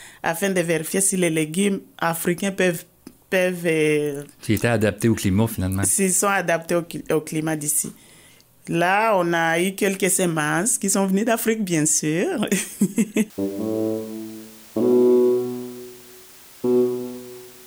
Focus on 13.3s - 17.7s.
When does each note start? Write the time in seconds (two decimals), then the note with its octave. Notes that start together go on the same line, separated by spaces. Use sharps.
13.38 G2
13.59 A2
14.76 A2
14.81 B2
16.64 B2